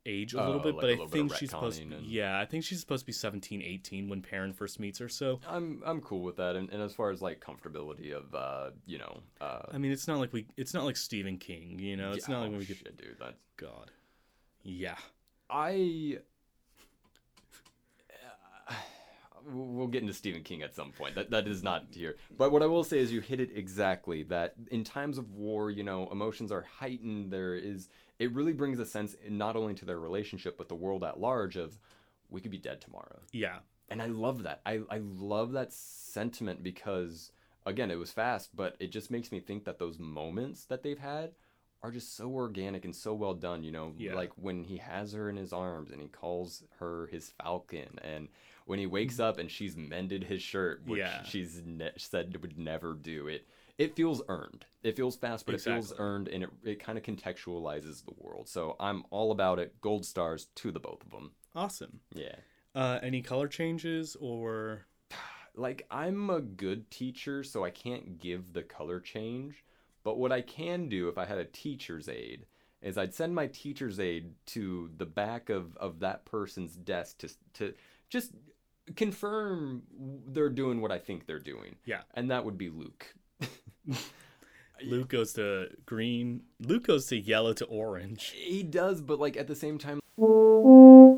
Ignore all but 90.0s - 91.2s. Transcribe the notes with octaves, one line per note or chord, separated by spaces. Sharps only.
A3
C4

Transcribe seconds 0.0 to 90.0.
age a Oh, little bit, like but I little bit think she's supposed to retconning and- yeah, I think she's supposed to be 17, 18 when Perrin first meets her. So I'm I'm cool with that, and, and as far as like comfortability of uh you know uh I mean, it's not like we it's not like Stephen King, you know. It's yeah, not like oh, we could shit, dude. That's God. Yeah. I. We'll get into Stephen King at some point. That that is not here. But what I will say is you hit it exactly. That in times of war, you know, emotions are heightened. There is it really brings a sense not only to their relationship but the world at large of we could be dead tomorrow. Yeah. And I love that. I I love that sentiment because again, it was fast, but it just makes me think that those moments that they've had are just so organic and so well done, you know, Yeah. like when he has her in his arms and he calls her his falcon and when he wakes up and she's mended his shirt, which Yeah. she's ne- said would never do it. It feels earned. It feels fast, but it feels earned, and it, it kind of contextualizes the world. So I'm all about it. Gold stars to the both of them. Awesome. Yeah. Uh, any color changes or like I'm a good teacher, so I can't give the color change. But what I can do if I had a teacher's aide is I'd send my teacher's aide to the back of, of that person's desk to to just confirm they're doing what I think they're doing. Yeah. And that would be Luc. Luc goes to green? Luc goes to yellow to orange. He does, but like at the same time,